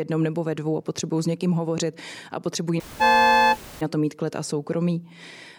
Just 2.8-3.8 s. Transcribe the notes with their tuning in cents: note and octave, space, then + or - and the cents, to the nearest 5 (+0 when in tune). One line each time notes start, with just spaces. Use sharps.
A#3 +10 C5 +0 A5 -25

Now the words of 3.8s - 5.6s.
na to mít klid a soukromí soukromí.